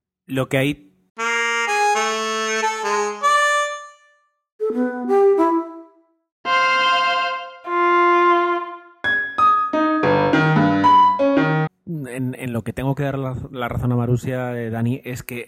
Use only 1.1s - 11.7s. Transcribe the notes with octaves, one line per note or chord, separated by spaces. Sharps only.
A#3
G#4
A3
A4
G#3
D5
A4
B3
G4
E4
C5 F5
F4
G#6
D#6
D#4
G1
D#3
G2
B5
C#4
D#3